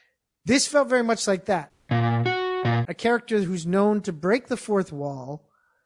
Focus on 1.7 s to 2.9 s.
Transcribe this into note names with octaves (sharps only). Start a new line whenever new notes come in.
A#2
F#4
A#2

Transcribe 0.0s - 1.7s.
This felt very much like that.